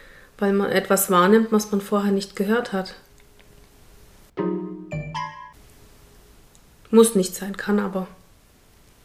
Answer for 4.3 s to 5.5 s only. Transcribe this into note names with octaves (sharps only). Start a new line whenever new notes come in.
F3 F#3 D#4 F4 G4 G#4
G1 D#3 D5 D7
A5 B5 C6 G#6 A#6 C7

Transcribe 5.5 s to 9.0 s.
Muss nicht sein, kann aber.